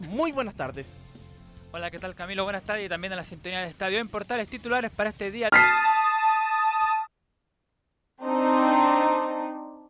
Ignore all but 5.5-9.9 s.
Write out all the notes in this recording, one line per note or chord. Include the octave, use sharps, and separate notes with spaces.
A5 D#6 F6 B6 C7
C4 D4 D#4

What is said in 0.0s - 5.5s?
Muy buenas tardes. Hola, ¿qué tal Camilo? Buenas tardes y también a la sintonía de estadio en portales titulares para este día